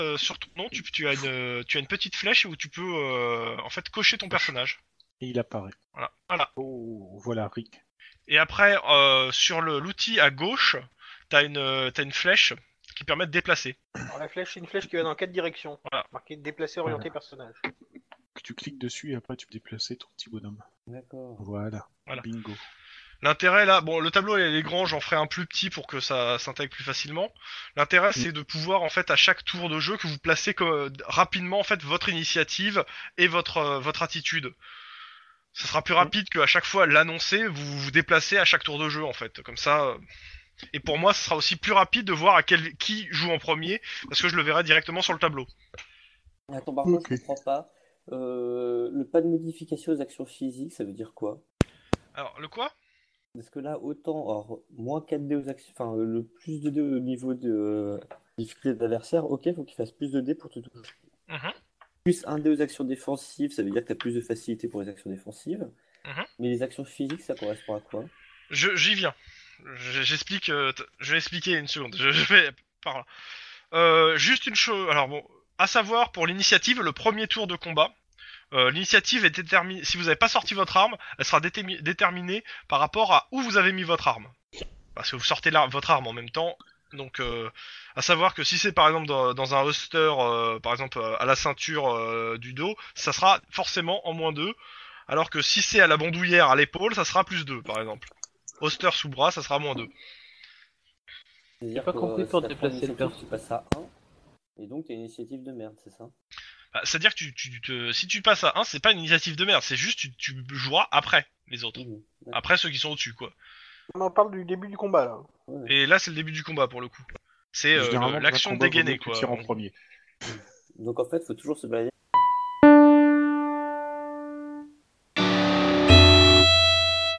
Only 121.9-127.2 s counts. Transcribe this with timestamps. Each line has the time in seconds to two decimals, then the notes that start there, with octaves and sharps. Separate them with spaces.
122.14 B5
122.63 D4
125.19 F#3 D4
125.89 F2 E5 D#7